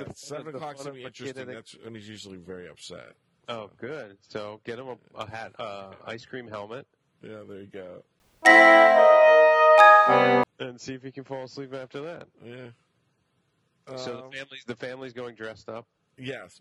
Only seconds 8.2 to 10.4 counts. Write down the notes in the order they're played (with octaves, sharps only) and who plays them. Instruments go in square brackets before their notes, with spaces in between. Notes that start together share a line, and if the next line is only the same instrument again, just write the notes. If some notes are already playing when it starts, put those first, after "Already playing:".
[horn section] A3 C4 E4 [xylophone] F#5 A#6 B6
[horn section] A#4 D#5
[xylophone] G#5 D#6 G#6
[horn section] C3 G3 B3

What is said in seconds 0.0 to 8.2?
The Seven of- the o'clock's going to be interesting. in a- That's when he's usually very upset. Oh, good. So get him a, a hat, uh, ice cream helmet, Yeah, there you go.